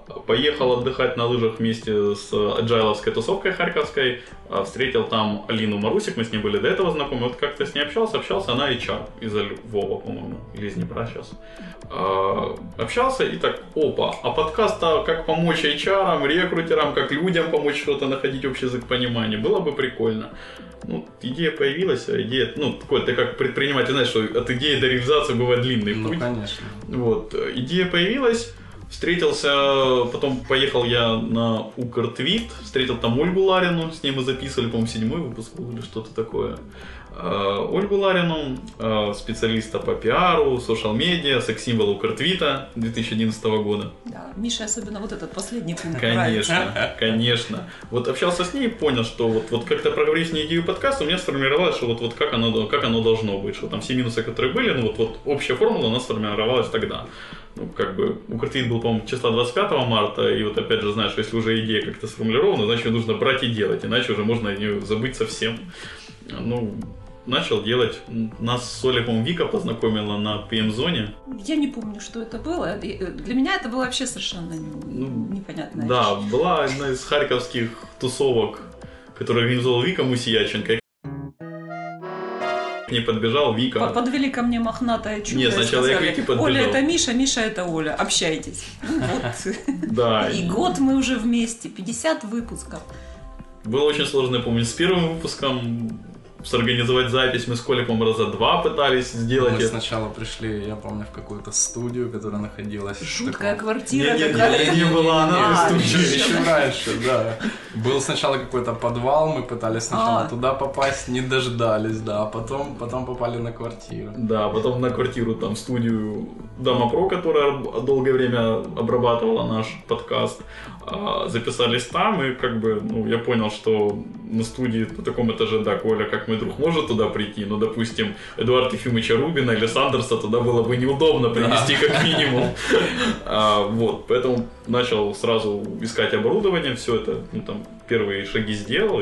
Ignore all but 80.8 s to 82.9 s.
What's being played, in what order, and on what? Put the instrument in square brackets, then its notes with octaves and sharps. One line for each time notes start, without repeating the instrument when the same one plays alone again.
[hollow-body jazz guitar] D#2 C#3
[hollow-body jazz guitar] E3 [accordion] D#5
[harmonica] F5
[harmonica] F#3 E4 [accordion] G3 A#3 F#4
[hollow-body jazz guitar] C5 C#5 A#5 [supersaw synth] D#5 F5